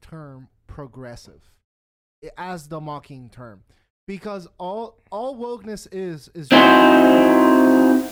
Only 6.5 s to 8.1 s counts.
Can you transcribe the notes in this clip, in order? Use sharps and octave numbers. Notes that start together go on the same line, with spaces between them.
C4 D#4 E4 F#4 G#4 C5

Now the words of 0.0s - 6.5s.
term progressive as the mocking term because all all wokeness is is